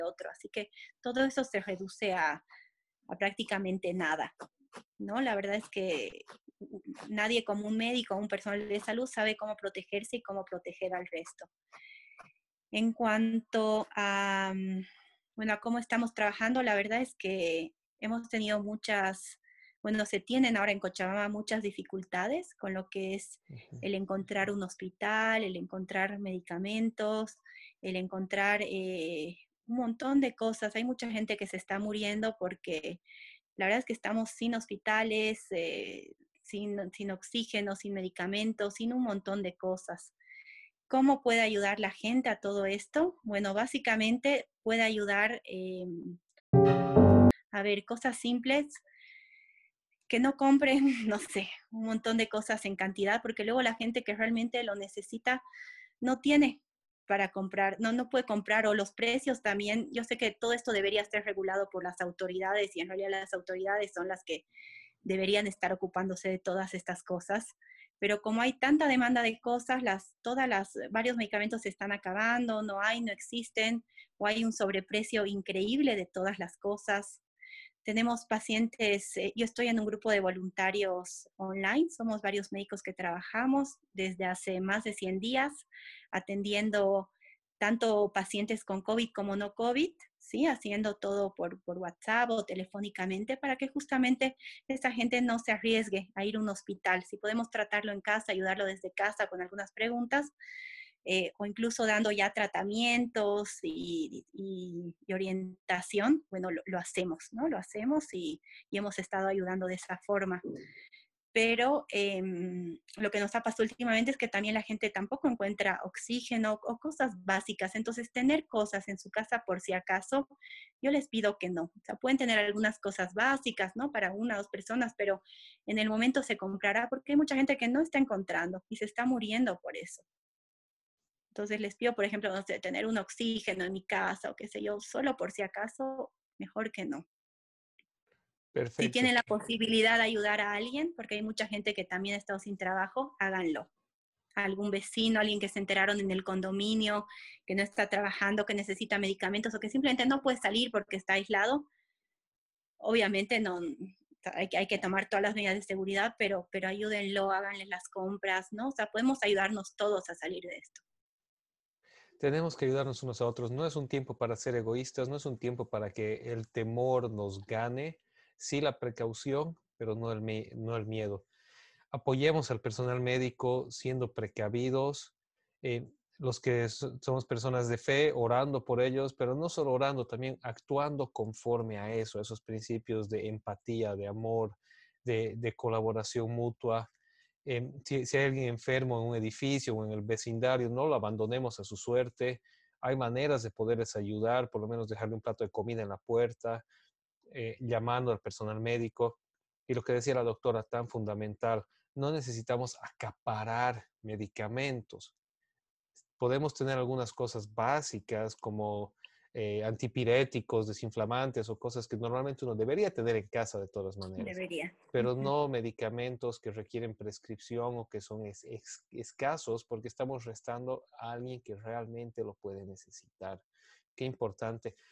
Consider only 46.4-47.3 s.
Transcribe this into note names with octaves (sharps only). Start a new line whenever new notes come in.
C#3 G4
G1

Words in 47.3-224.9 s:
a ver cosas simples, que no compren, no sé, un montón de cosas en cantidad, porque luego la gente que realmente lo necesita no tiene para comprar, no, no puede comprar, o los precios también, yo sé que todo esto debería ser regulado por las autoridades y en realidad las autoridades son las que deberían estar ocupándose de todas estas cosas. Pero como hay tanta demanda de cosas, las, todas las, varios medicamentos se están acabando, no hay, no existen, o hay un sobreprecio increíble de todas las cosas. Tenemos pacientes, eh, yo estoy en un grupo de voluntarios online, somos varios médicos que trabajamos desde hace más de 100 días atendiendo tanto pacientes con COVID como no COVID, ¿sí? Haciendo todo por, por, WhatsApp o telefónicamente para que justamente esa gente no se arriesgue a ir a un hospital. Si podemos tratarlo en casa, ayudarlo desde casa con algunas preguntas, eh, o incluso dando ya tratamientos y, orientación, bueno, lo, hacemos, ¿no? Lo hacemos y, hemos estado ayudando de esa forma. Pero em, lo que nos ha pasado últimamente es que también la gente tampoco encuentra oxígeno o cosas básicas. Entonces, tener cosas en su casa por si acaso, yo les pido que no. O sea, pueden tener algunas cosas básicas, ¿no? Para una o dos personas, pero en el momento se comprará porque hay mucha gente que no está encontrando y se está muriendo por eso. Entonces les pido, por ejemplo, no sé, tener un oxígeno en mi casa o qué sé yo, solo por si acaso, mejor que no. Perfecto. Si tienen la posibilidad de ayudar a alguien, porque hay mucha gente que también ha estado sin trabajo, háganlo. algún vecino, alguien que se enteraron en el condominio, que no está trabajando, que necesita medicamentos o que simplemente no puede salir porque está aislado, obviamente no, hay que, hay que tomar todas las medidas de seguridad, pero, pero ayúdenlo, háganle las compras, ¿no? O sea, podemos ayudarnos todos a salir de esto. Tenemos que ayudarnos unos a otros. No es un tiempo para ser egoístas, no es un tiempo para que el temor nos gane. Sí la precaución, pero no el, no el miedo. Apoyemos al personal médico siendo precavidos. Eh, los que somos personas de fe, orando por ellos, pero no solo orando, también actuando conforme a eso, a esos principios de empatía, de amor, de, colaboración mutua. Em, si, hay alguien enfermo en un edificio o en el vecindario, no lo abandonemos a su suerte. Hay maneras de poderles ayudar, por lo menos dejarle un plato de comida en la puerta, eh, llamando al personal médico. Y lo que decía la doctora, tan fundamental, no necesitamos acaparar medicamentos. Podemos tener algunas cosas básicas como eh, antipiréticos, desinflamantes o cosas que normalmente uno debería tener en casa de todas maneras. Debería. Pero no medicamentos que requieren prescripción o que son escasos porque estamos restando a alguien que realmente lo puede necesitar. Qué importante.